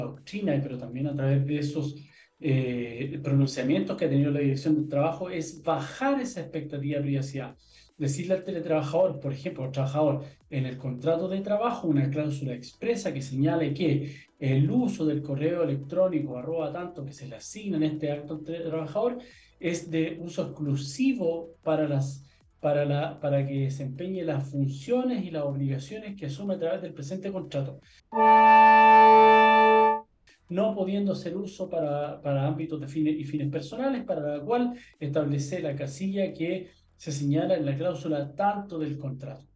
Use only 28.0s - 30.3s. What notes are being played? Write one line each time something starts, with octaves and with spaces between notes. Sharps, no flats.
A3 A4 D5 A5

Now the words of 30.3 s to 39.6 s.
no pudiendo ser uso para, para ámbitos de fines y fines personales, para la cual establece la casilla que se señala en la cláusula tanto del contrato.